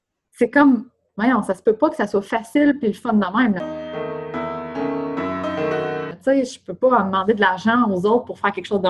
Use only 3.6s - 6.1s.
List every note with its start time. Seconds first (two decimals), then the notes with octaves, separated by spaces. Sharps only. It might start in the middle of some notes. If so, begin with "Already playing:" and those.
Already playing: E2 D#4
3.93 D#3 A3
4.34 E2 E4
4.75 D#3 A3 C#4
5.17 F#2 E4
5.43 D#4
5.57 D#3 A3
5.71 F#4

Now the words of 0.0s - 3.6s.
C'est comme voyons, ça se peut pas que ça soit facile puis le fun de même.